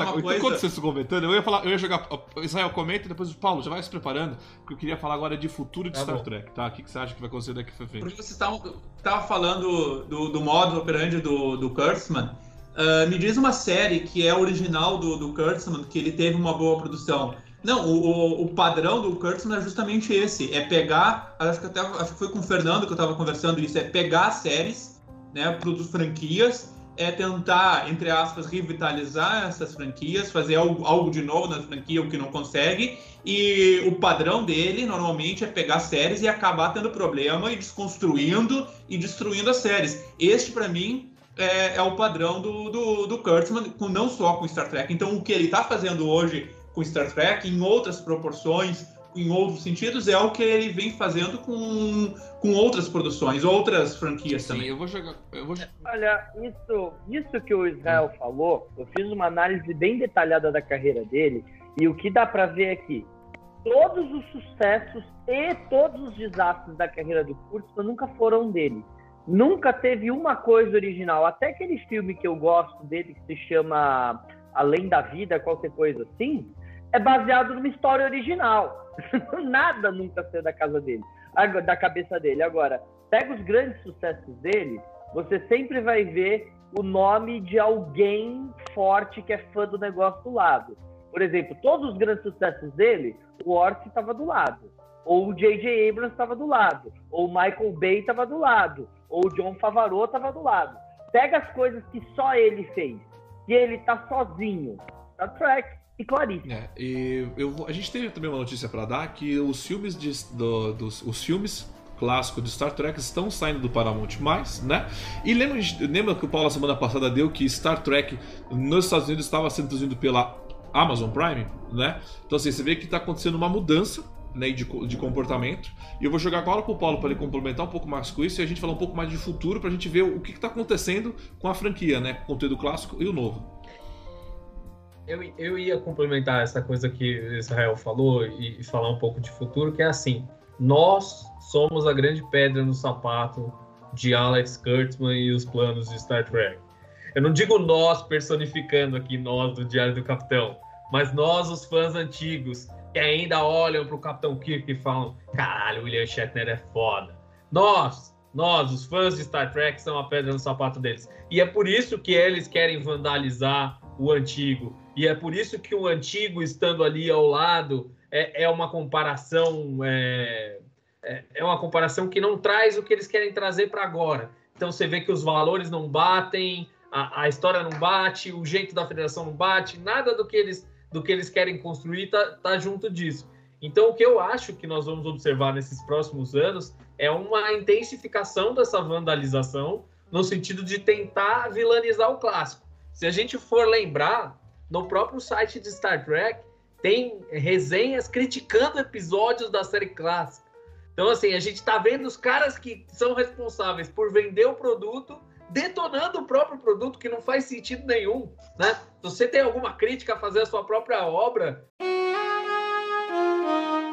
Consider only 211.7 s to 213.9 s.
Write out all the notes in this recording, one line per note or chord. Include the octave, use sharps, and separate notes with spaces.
F#4
G#4
G#4
F4
D#4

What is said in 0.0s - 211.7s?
tá, coisa... Enquanto vocês estão comentando, eu ia falar, eu ia jogar. Israel comenta e depois o Paulo já vai se preparando. Porque eu queria falar agora de futuro de tá Star bom. Trek, tá? O que, que você acha que vai acontecer daqui pra frente? Porque você estava falando do, do modo operandi do, do Kurtzman. Uh, me diz uma série que é original do, do Kurtzman, que ele teve uma boa produção. Não, o, o, padrão do Kurtzman é justamente esse: é pegar. Acho que até acho que foi com o Fernando que eu estava conversando isso, é pegar séries, né, produzir franquias é tentar, entre aspas, revitalizar essas franquias, fazer algo, algo de novo na franquia, o que não consegue. E o padrão dele, normalmente, é pegar séries e acabar tendo problema e desconstruindo e destruindo as séries. Este, para mim, é, é, o padrão do, do, do Kurtzman, com, não só com Star Trek. Então, o que ele está fazendo hoje com Star Trek, em outras proporções, em outros sentidos, é o que ele vem fazendo com, com outras produções, outras franquias Sim, também. eu vou jogar. Eu vou... Olha, isso, isso que o Israel falou, eu fiz uma análise bem detalhada da carreira dele, e o que dá para ver aqui, todos os sucessos e todos os desastres da carreira do Kurtzman nunca foram dele. Nunca teve uma coisa original. Até aquele filme que eu gosto dele, que se chama Além da Vida, qualquer coisa assim, é baseado numa história original. Nada nunca saiu da casa dele, da cabeça dele. Agora, pega os grandes sucessos dele, você sempre vai ver o nome de alguém forte que é fã do negócio do lado. Por exemplo, todos os grandes sucessos dele, o Orsi estava do lado, ou o J.J. Abrams estava do lado, ou o Michael Bay estava do lado, ou o John Favreau estava do lado. Pega as coisas que só ele fez, e ele tá sozinho. Star Trek, e Clarice. É, e eu, a gente teve também uma notícia para dar que os filmes de, do, dos os filmes clássicos de Star Trek estão saindo do Paramount+, né? E lembra, lembra que o Paulo semana passada deu que Star Trek nos Estados Unidos estava sendo traduzido pela Amazon Prime, né? Então assim, você vê que está acontecendo uma mudança né, de, de comportamento. E eu vou jogar agora pro Paulo para ele complementar um pouco mais com isso e a gente falar um pouco mais de futuro para a gente ver o que está acontecendo com a franquia, né? Com o conteúdo clássico e o novo. Eu, eu ia complementar essa coisa que Israel falou e, e falar um pouco de futuro, que é assim, nós somos a grande pedra no sapato de Alex Kurtzman e os planos de Star Trek. Eu não digo nós personificando aqui nós do Diário do Capitão, mas nós, os fãs antigos, que ainda olham para o Capitão Kirk e falam: caralho, William Shatner é foda. Nós, nós, os fãs de Star Trek, são a pedra no sapato deles. E é por isso que eles querem vandalizar o antigo. E é por isso que o antigo, estando ali ao lado, é, é uma comparação. É, é, é uma comparação que não traz o que eles querem trazer para agora. Então você vê que os valores não batem, a, a, história não bate, o jeito da federação não bate, nada do que eles, do que eles querem construir tá, tá junto disso. Então, o que eu acho que nós vamos observar nesses próximos anos é uma intensificação dessa vandalização, no sentido de tentar vilanizar o clássico. Se a gente for lembrar, no próprio site de Star Trek tem resenhas criticando episódios da série clássica. Então, assim, a gente está vendo os caras que são responsáveis por vender o produto detonando o próprio produto, que não faz sentido nenhum, né? Se você tem alguma crítica a fazer a sua própria obra,